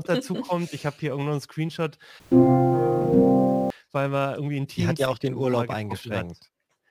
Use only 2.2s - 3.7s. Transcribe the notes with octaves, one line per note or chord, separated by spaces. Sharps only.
C3 C4 F4
D#3
A#3
C3 G3 C4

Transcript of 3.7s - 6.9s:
weil wir irgendwie ein Team. hat ja auch den Urlaub eingeschränkt.